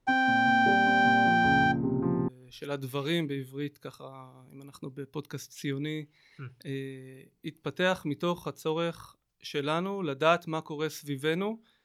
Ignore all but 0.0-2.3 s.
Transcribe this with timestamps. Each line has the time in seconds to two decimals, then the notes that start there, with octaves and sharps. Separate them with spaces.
0.07 C4 G5
0.28 A#2
0.46 A#2
0.66 G3
0.86 C4
1.05 A#2
1.25 F3
1.44 C#2
1.63 C#2
1.83 C3
2.02 F3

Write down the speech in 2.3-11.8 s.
של הדברים בעברית, ככה, אם אנחנו בפודקאסט ציוני, uh, התפתח מתוך הצורך שלנו לדעת מה קורה סביבנו,